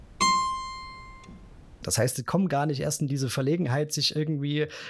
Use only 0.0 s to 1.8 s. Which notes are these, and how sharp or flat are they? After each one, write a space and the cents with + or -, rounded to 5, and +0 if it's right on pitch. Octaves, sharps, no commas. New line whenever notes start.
C6 +5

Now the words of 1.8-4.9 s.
Das heißt, sie kommen gar nicht erst in diese Verlegenheit, sich irgendwie